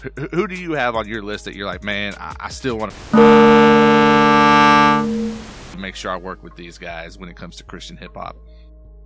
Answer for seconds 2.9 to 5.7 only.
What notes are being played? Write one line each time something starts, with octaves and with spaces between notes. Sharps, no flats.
D3 A3 A#4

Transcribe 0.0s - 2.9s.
who, do you have on your list that you're like, man, I, I still want